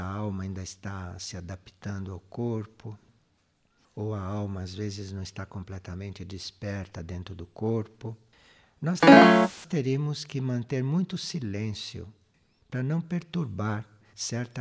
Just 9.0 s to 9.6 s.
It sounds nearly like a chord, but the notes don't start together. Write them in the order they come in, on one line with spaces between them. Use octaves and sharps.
E3 C#4 A3 F4 F#3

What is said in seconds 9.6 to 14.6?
teríamos que manter muito silêncio para não perturbar certa